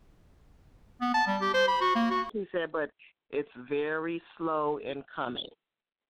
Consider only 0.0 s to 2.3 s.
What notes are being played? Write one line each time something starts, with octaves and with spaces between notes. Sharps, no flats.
B3
A5
G3
G4
C5
B5
F#4
A#3
F#4